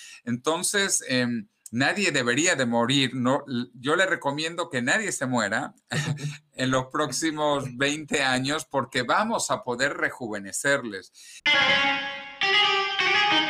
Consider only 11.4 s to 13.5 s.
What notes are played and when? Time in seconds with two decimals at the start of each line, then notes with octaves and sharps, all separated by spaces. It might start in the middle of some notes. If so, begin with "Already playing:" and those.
11.47 D4
11.55 C#4
11.62 C4
11.69 C#4
12.43 G4
12.54 G#4
12.65 G4
13.00 F#4
13.07 G4
13.15 G#4
13.32 D#4